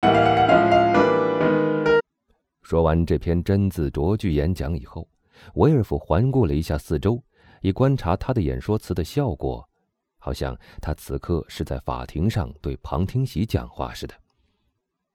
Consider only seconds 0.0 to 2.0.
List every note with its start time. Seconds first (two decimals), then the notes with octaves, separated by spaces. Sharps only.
0.03 A2 E3 G3 A#3 F#5
0.15 F5
0.26 F#5
0.37 F#5
0.48 A2 F3 G#3 C#4 F5
0.72 F5
0.94 E3 G3 A#3 D4 B4
1.40 D#3 G#3 B3
1.86 A#4